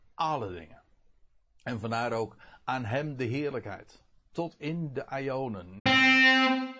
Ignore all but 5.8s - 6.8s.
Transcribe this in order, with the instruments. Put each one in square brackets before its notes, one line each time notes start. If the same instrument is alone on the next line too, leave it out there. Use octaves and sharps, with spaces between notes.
[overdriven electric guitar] C4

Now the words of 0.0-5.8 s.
alle dingen. En vandaar ook aan hem de heerlijkheid. Tot in de Ionen,